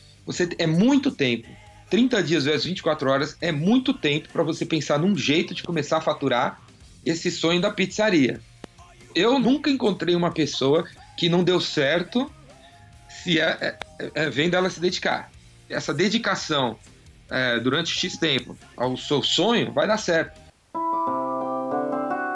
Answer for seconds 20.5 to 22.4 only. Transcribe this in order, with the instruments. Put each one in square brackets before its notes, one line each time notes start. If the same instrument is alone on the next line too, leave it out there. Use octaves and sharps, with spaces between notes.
[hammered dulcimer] E4
D6
C3
G5
D3
C4
F#4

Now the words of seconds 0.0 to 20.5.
você é muito tempo. 30 dias versus 24 horas é muito tempo para você pensar num jeito de começar a faturar esse sonho da pizzaria. Eu nunca encontrei uma pessoa que não deu certo se é, é, é vendo ela se dedicar. Essa dedicação é, durante X tempo ao seu sonho vai dar certo.